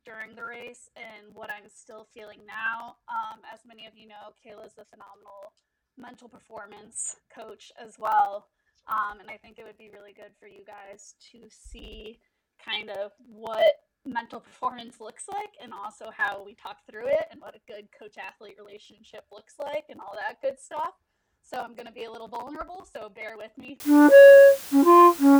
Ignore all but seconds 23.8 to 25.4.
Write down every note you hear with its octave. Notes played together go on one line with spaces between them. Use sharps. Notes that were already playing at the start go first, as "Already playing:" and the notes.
D4
C#5
C#4
F4
C#4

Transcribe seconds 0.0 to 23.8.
during the race and what I'm still feeling now. Um, as many of you know, Kayla's a phenomenal mental performance coach as well. Um, and I think it would be really good for you guys to see kind of what mental performance looks like and also how we talk through it and what a good coach athlete relationship looks like and all that good stuff. So I'm going to be a little vulnerable, so bear with me